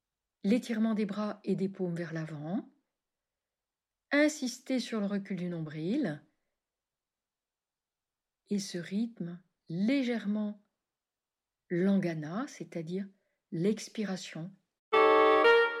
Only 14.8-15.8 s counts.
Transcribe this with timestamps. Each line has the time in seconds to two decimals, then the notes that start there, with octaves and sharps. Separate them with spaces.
14.94 D#4 G4 A4 C#5
15.45 A#4